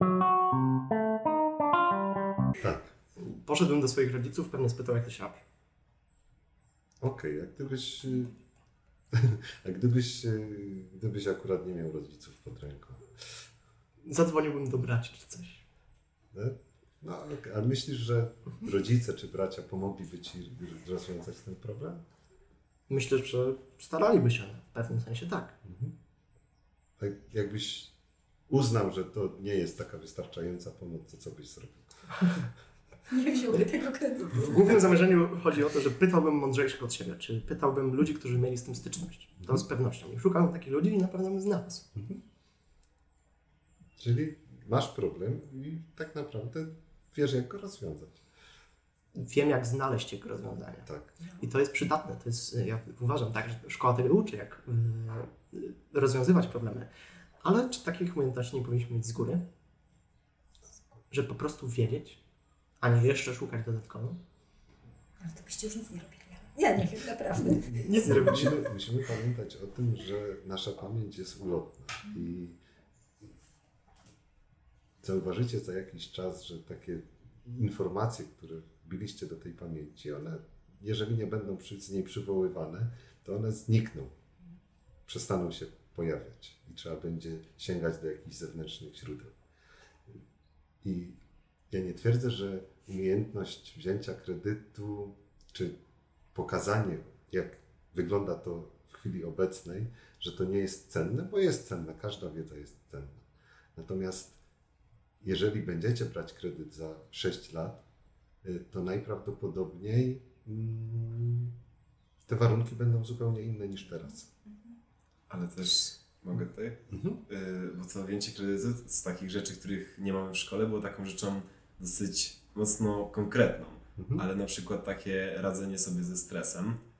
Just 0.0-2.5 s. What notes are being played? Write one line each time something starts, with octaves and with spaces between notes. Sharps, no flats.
F#3
F#4
C3
A3
D#4
D4
F4
G3
G3
C2